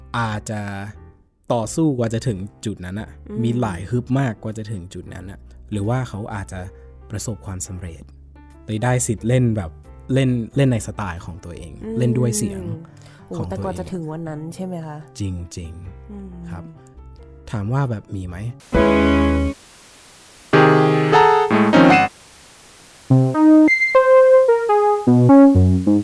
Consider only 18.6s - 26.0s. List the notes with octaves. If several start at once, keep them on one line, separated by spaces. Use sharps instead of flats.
D#2 G#3 C#4 E4 B4
C3 D#3 G4 G#4
G#4 A4 F#5 A5 A#5
A2 G#3 A3
D#3 F3 C4 C#4 D#4
G#1 F#5 C7 D#7 E7
C3
D#4
C7
C5
A#4
G#4
B2
C#4
F#2
G#2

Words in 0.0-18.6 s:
อาจจะต่อสู้กว่าจะถึงจุดนั้นอะมีหลายฮึบมากกว่าจะถึงจุดนั้นอะหรือว่าเขาอาจจะประสบความสำเร็จเลยได้สิทธิ์เล่นแบบเล่นเล่นในสไตล์ของตัวเอง เล่นด้วยเสียงโอ้ของแต่ตัวกว่าเอจะงถึงวันนั้นใช่ไหมคะ จริงๆอืมครับถามว่าแบบมีไหม